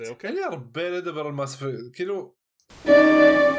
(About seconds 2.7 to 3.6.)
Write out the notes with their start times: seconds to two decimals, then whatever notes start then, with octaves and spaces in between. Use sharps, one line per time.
2.87 C#4 D#4 D5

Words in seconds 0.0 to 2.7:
אה, אוקיי. אין לי הרבה לדבר על מס אפקט כאילו